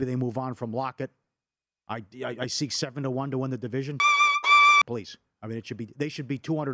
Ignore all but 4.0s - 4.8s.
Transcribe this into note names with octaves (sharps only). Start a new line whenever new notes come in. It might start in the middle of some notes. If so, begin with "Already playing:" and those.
Already playing: D6
D6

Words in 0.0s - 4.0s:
they move on from Lockett. I, I, I seek seven to one to win the division.